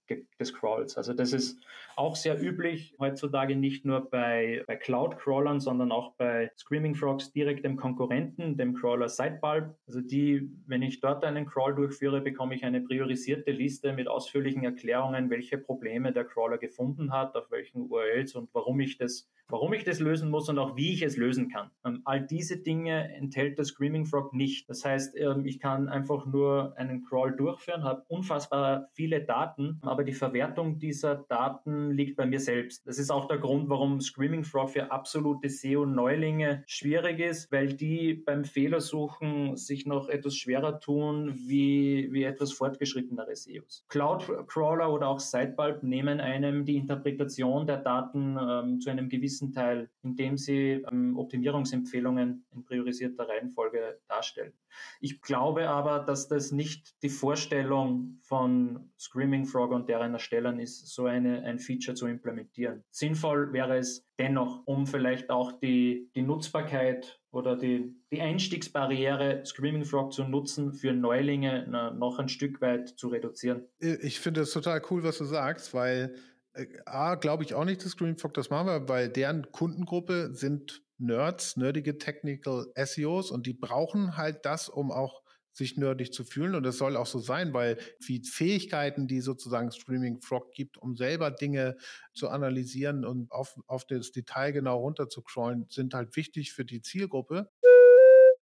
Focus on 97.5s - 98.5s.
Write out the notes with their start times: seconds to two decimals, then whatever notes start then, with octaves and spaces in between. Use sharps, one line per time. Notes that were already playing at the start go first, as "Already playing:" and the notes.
97.64 B4
97.98 C5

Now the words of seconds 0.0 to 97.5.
des Crawls. Also das ist auch sehr üblich heutzutage nicht nur bei, bei Cloud-Crawlern, sondern auch bei Screaming Frogs direkt dem Konkurrenten, dem Crawler Sidebulb. Also die, wenn ich dort einen Crawl durchführe, bekomme ich eine priorisierte Liste mit ausführlichen Erklärungen, welche Probleme der Crawler gefunden hat, auf welchen URLs und warum ich das warum ich das lösen muss und auch wie ich es lösen kann. Ähm, all diese Dinge enthält der Screaming Frog nicht. Das heißt, ähm, ich kann einfach nur einen Crawl durchführen, habe unfassbar viele Daten, aber die Verwertung dieser Daten liegt bei mir selbst. Das ist auch der Grund, warum Screaming Frog für absolute SEO-Neulinge schwierig ist, weil die beim Fehlersuchen sich noch etwas schwerer tun wie, wie etwas fortgeschrittenere SEOs. Cloud Crawler oder auch Sidebulb nehmen einem die Interpretation der Daten ähm, zu einem gewissen gewissen Teil, indem sie ähm, Optimierungsempfehlungen in priorisierter Reihenfolge darstellen. Ich glaube aber, dass das nicht die Vorstellung von Screaming Frog und deren Erstellern ist, so eine, ein Feature zu implementieren. Sinnvoll wäre es dennoch, um vielleicht auch die, die Nutzbarkeit oder die, die Einstiegsbarriere Screaming Frog zu nutzen, für Neulinge na, noch ein Stück weit zu reduzieren. Ich finde es total cool, was du sagst, weil äh, A, glaube ich auch nicht, dass Screenfog das machen wir, weil deren Kundengruppe sind Nerds, nerdige Technical SEOs und die brauchen halt das, um auch sich nerdig zu fühlen. Und das soll auch so sein, weil die Fähigkeiten, die sozusagen Streaming Frog gibt, um selber Dinge zu analysieren und auf, auf das Detail genau runterzuscrollen, sind halt wichtig für die Zielgruppe.